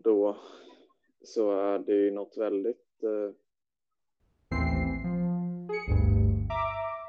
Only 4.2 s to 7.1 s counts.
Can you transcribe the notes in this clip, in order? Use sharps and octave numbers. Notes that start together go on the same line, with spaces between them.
A1 D#2 E3 C4 C7
F3
G#4 C#7
G1 D2 G2
E5 A#5 D6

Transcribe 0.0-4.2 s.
då så är det ju något väldigt eh,